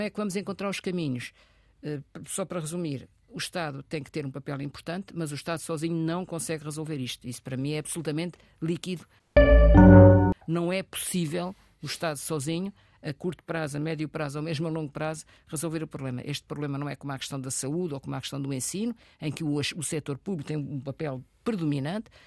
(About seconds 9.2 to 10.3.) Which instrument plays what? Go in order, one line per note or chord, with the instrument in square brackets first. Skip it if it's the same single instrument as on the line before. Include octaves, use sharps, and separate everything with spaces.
[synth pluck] A1 D5
G2 F#3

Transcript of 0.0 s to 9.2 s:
é que vamos encontrar os caminhos? Eh, Só para resumir, o Estado tem que ter um papel importante, mas o Estado sozinho não consegue resolver isto. Isso para mim é absolutamente líquido.